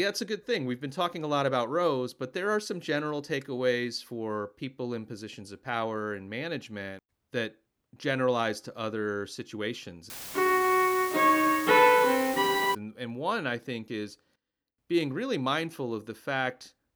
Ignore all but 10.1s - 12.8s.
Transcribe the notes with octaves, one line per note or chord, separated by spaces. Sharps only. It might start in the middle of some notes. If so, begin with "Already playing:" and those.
F#4
D#4 C#5
A4 B4
C4
G4 B5